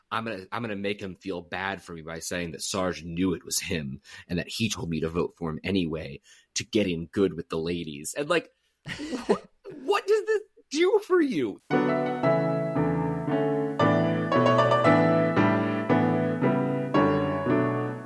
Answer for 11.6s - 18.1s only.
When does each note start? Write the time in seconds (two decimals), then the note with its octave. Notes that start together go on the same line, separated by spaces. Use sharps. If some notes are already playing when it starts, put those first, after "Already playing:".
11.70 D3 F#3 B3 D4 F#5
11.88 E5
12.06 F#5
12.23 C#3 E3 A3 C#4 E4 E5
12.75 E2 C#3 E3 A3 D4
13.27 D3 A3 C#4
13.79 A2 E3 B3 D4 D5
14.32 B2 A3 E4 C#5
14.46 C#5
14.58 D5
14.71 D5
14.84 A2 E3 B3 D4 E5
15.36 A2 G3 D4
15.89 A2 E3 B3 D4
16.42 C#3 G3 B3 E4
16.94 F#2 D3 G3 D4 C#5
17.46 B2 F#3 A3 D4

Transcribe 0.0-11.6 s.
I'm gonna I'm gonna make him feel bad for me by saying that Sarge knew it was him and that he told me to vote for him anyway to get in good with the ladies. And like what, what does this do for you?